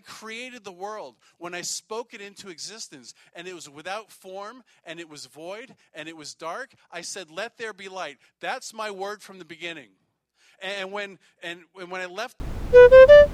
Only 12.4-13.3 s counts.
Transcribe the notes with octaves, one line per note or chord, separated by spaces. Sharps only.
B4
C5
D5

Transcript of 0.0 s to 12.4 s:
created the world, when I spoke it into existence, and it was without form, and it was void, and it was dark, I said, Let there be light. That's my word from the beginning. And when, and when I left